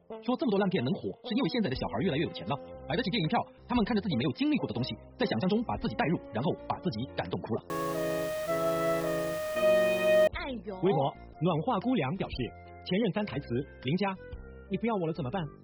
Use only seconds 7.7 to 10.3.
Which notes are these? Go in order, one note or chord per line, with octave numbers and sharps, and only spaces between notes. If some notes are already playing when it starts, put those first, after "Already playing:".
Already playing: C#3 E3 C#5
D#5
C#3 E3 E5
D#5
A#2 F#3 D#5